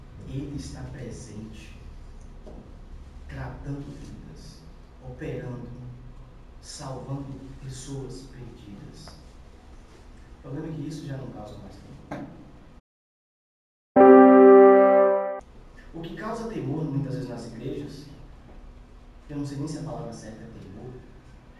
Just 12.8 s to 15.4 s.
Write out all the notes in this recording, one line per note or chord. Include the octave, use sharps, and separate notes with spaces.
G3 C4 G4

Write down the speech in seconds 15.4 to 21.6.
O que causa temor muitas vezes nas igrejas, eu não sei nem se a palavra certa é temor,